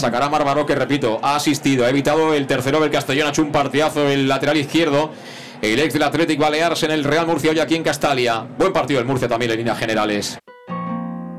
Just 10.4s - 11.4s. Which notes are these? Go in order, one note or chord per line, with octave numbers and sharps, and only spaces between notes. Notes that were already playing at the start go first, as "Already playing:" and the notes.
B4
F2 A#2 F3 D#4 C#6
A#3 C4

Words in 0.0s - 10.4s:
Sacará Marbaró, que repito, ha asistido. Ha evitado el tercero del Castellón. Ha hecho un partidazo el lateral izquierdo. El ex del Athletic Baleares en el Real Murcia hoy aquí en Castalia. Buen partido el Murcia también en líneas generales.